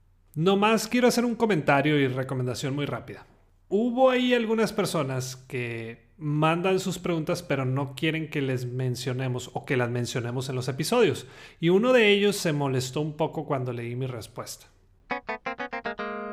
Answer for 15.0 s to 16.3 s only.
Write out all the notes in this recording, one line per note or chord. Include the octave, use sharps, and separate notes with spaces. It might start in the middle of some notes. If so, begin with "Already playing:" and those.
B3 C#4
A3 B3
A#3 C4
B3 C#4
A#3 C4
G#3 A#3
G#3 A#3